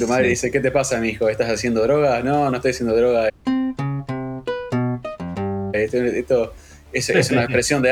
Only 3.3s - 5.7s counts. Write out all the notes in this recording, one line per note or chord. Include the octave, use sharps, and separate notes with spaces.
C4
C#3
C3
B4
B2
D#5
F2
G2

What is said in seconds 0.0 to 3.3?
tu madre dice, ¿qué te pasa, mi hijo? ¿Estás haciendo droga? No, no estoy haciendo droga.